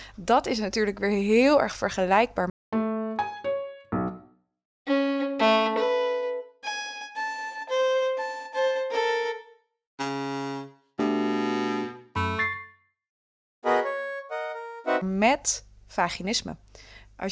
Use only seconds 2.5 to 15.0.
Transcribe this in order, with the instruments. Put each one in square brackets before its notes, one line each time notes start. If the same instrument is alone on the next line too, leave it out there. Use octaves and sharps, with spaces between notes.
[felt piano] A3
G#5
C#5
B1
[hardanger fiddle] C#4
A3
B4
[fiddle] G#5
A5
C5
A5
C5 A5
A4 A#4
[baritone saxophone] C#3
[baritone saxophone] B2 [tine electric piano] A3 D4 G4
[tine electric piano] F#2 B5 [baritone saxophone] A3
[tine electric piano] C#6 A6 C7
[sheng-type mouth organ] B3 F#4 G#4 A#4 D#5 B5
C#5
A#4 D#5 F#5
A#4
C4 D#4 F#4 B4 E5 F#5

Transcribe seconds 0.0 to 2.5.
dat is natuurlijk weer heel erg vergelijkbaar